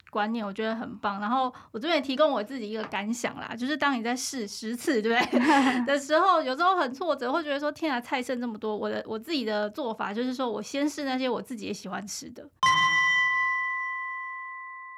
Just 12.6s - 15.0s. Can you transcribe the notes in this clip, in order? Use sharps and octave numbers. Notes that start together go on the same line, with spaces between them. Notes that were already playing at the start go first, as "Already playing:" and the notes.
C6 B6